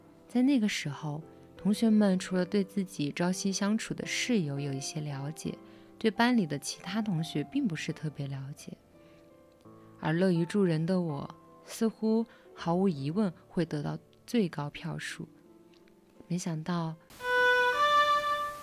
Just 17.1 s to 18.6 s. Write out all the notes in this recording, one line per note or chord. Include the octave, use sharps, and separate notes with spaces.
B4
D5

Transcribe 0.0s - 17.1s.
在那个时候，同学们除了对自己朝夕相处的室友有一些了解，对班里的其他同学并不是特别了解。而乐于助人的我，似乎毫无疑问会得到最高票数。没想到